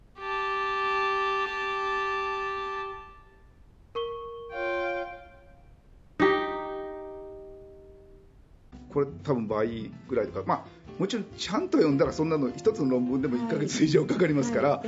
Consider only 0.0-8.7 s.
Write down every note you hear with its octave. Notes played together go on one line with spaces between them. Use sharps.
G4 A5
A#4 C#6 G7
F4 C#5 F5 G5
D#4 G4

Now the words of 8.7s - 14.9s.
これ多分倍ぐらいとかまあもちろんちゃんと読んだらそんなの一つの論文でも1ヶ月以上かかりますから、はい。